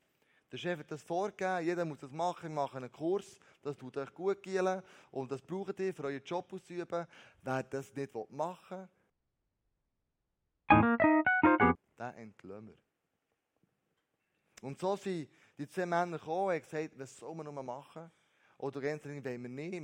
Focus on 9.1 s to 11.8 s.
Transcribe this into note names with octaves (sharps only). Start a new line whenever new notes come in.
E2 A2 D#4 G#5
A#3
D#4 D#5 E5
F#5
D#4 F4 A#4 C5
F2 B3 G4 G#4 F#5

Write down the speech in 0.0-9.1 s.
Der Chef hat das vorgegeben, jeder muss das machen, wir machen einen Kurs, das tut euch gut gehen und das braucht ihr, für euren Job auszuüben. Wer das nicht machen will,